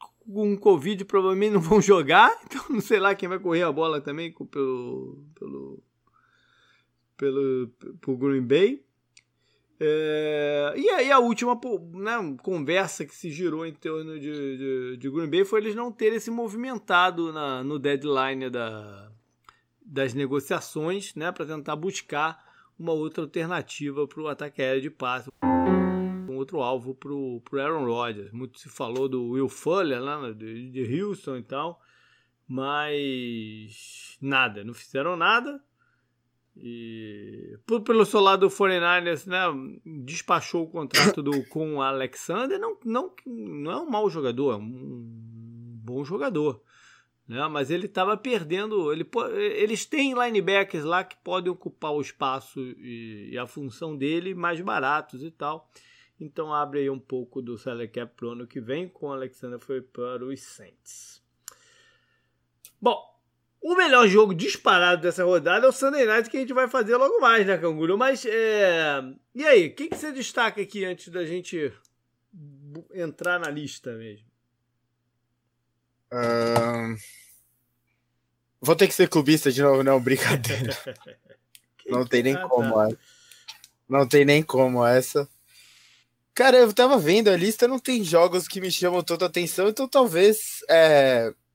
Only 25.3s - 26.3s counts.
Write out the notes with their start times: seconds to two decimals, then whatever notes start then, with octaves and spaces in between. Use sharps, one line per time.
25.42 F2
25.66 F#3